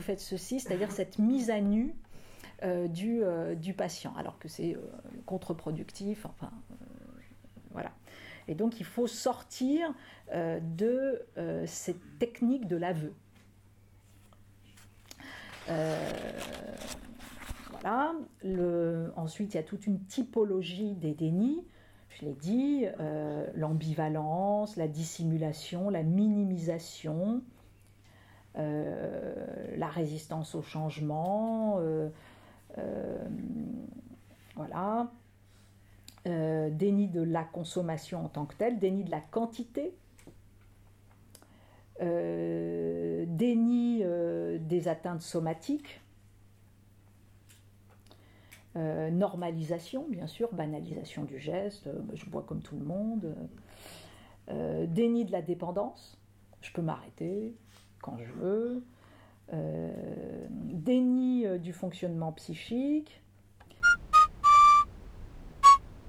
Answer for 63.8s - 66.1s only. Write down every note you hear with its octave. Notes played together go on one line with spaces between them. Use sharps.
F6
D#6
D6
C#6